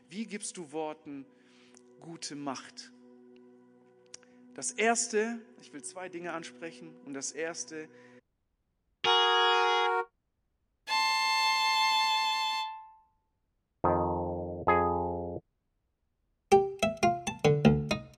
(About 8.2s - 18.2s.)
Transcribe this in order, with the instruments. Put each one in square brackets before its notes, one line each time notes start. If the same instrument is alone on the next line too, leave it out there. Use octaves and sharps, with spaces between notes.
[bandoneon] F#4 A#4 [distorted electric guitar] G#4
[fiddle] A5 C6
[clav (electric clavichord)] F2 D#3
F2 G#4
[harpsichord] G4
E5
F4
A5
D3
D2
D#4